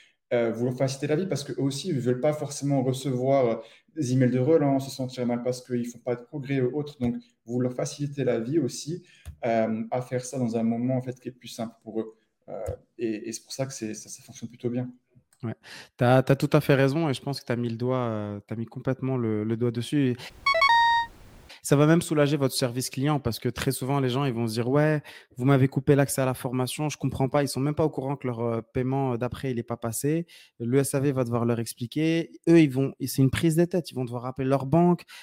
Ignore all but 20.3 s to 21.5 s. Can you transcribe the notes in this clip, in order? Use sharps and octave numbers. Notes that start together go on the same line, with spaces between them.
C#6
E5
C#6
A#5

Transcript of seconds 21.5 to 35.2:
Ça va même soulager votre service client parce que très souvent les gens ils vont se dire ouais, vous m'avez coupé l'accès à la formation, je comprends pas, ils sont même pas au courant que leur euh, paiement d'après il est pas passé. Le SAV va devoir leur expliquer. Eux ils vont, c'est une prise de tête, ils vont devoir rappeler leur banque.